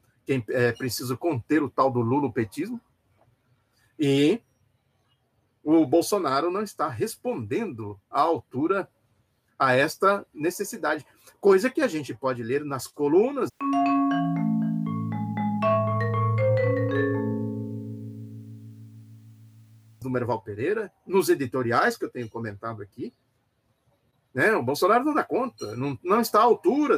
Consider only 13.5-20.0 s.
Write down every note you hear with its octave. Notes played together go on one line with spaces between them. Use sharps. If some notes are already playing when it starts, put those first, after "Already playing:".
C#4
F5
C#4
E3 F5
A3
E3
A2
G#3
G#3
A2 E5
A2
A#4
A2
A#2 C5
B4
C#4
A#4
C#4 G#4
A4
A3